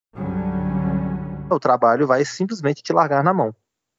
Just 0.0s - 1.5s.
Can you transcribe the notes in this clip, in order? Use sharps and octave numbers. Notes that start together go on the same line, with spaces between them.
C2 G2 D3 F#3 G3 C#4